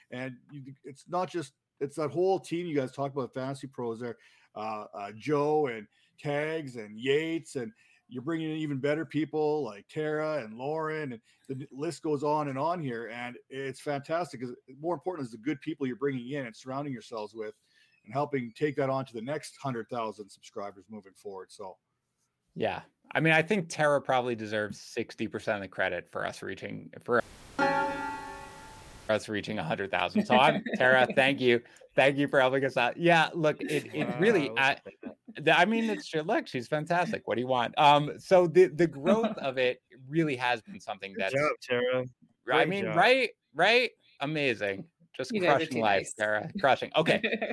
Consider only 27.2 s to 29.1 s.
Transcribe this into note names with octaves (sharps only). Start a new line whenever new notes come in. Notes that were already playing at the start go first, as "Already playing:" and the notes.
C#4 G4 G#5 A5 F6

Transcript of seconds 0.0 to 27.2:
And you, it's not just it's that whole team you guys talk about fantasy pros there, uh, uh, Joe and Tags and Yates, and you're bringing in even better people like Tara and Lauren, and the list goes on and on here. And it's fantastic. Because more important is the good people you're bringing in and surrounding yourselves with, and helping take that on to the next hundred thousand subscribers moving forward. So, yeah, I mean, I think Tara probably deserves 60% of the credit for us reaching for